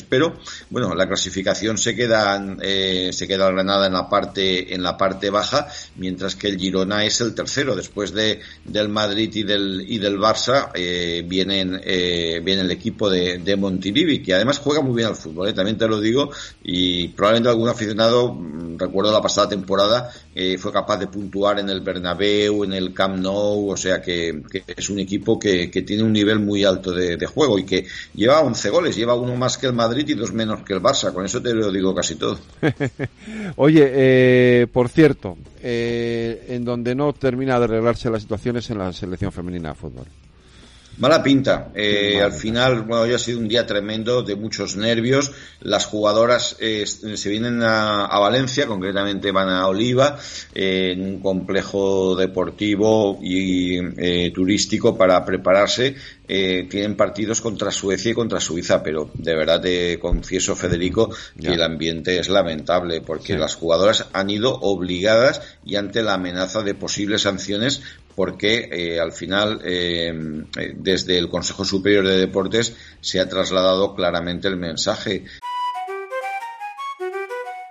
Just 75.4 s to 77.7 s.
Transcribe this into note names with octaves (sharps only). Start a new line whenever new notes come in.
B5
F#5
G4
C5
G5
A#5
G#5
C#6
F#4
G4
B4
F#5